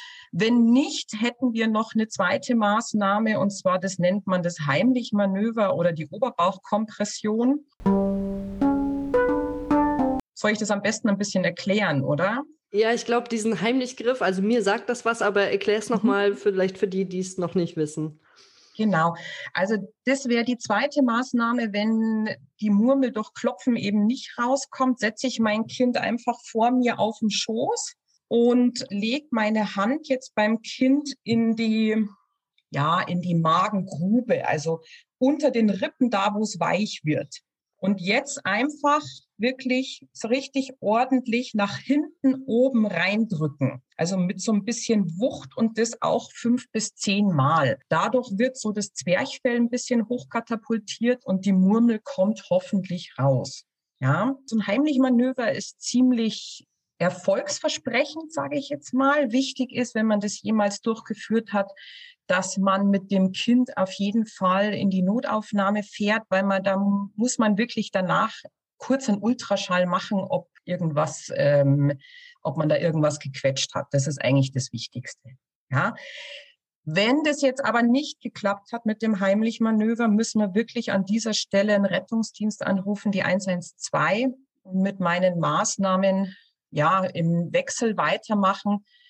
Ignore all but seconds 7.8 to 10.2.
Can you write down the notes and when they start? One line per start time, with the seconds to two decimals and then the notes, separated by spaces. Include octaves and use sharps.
7.86 G3
8.61 C#4
9.14 B4
9.29 D4
9.71 D4
9.99 C4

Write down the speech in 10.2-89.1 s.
Soll ich das am besten ein bisschen erklären, oder? Ja, ich glaube, diesen Heimlichgriff, also mir sagt das was, aber erklär es nochmal mhm. vielleicht für die, die es noch nicht wissen. Genau. Also das wäre die zweite Maßnahme, wenn die Murmel durch Klopfen eben nicht rauskommt, setze ich mein Kind einfach vor mir auf den Schoß und lege meine Hand jetzt beim Kind in die, ja, in die Magengrube, also unter den Rippen, da wo es weich wird. Und jetzt einfach wirklich so richtig ordentlich nach hinten oben reindrücken. Also mit so ein bisschen Wucht und das auch fünf bis zehn Mal. Dadurch wird so das Zwerchfell ein bisschen hochkatapultiert und die Murmel kommt hoffentlich raus. Ja, so ein Heimlich-Manöver ist ziemlich erfolgsversprechend, sage ich jetzt mal. Wichtig ist, wenn man das jemals durchgeführt hat, dass man mit dem Kind auf jeden Fall in die Notaufnahme fährt, weil man da muss man wirklich danach kurz einen Ultraschall machen, ob irgendwas, ähm, ob man da irgendwas gequetscht hat. Das ist eigentlich das Wichtigste. Ja. Wenn das jetzt aber nicht geklappt hat mit dem Heimlich-Manöver, müssen wir wirklich an dieser Stelle einen Rettungsdienst anrufen, die 112, und mit meinen Maßnahmen ja im Wechsel weitermachen,